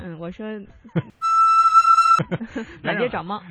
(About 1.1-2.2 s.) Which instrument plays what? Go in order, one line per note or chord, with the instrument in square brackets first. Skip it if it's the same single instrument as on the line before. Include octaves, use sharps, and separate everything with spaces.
[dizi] E6